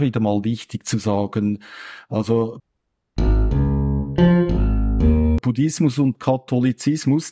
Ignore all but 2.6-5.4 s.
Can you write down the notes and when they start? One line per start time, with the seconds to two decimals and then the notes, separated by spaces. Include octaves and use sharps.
3.18 G#1
3.51 C#2
4.18 F3
4.49 G#1
5.00 D#2